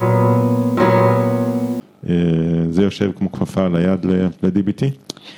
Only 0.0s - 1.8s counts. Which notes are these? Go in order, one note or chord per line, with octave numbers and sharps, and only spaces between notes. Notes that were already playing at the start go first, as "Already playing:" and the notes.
Already playing: A#2 F#3 B3
A#2 F#3 B3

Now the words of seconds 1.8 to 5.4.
אה, זה יושב כמו כפפה על היד ל-DBT?